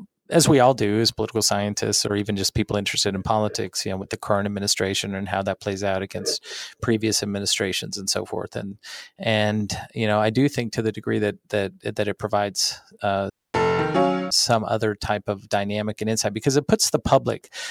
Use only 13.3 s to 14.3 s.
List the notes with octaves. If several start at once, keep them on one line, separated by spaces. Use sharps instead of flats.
F1 A4
D#3
F#3 C#4 C#5 F5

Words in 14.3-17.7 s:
some other type of dynamic and insight because it puts the public,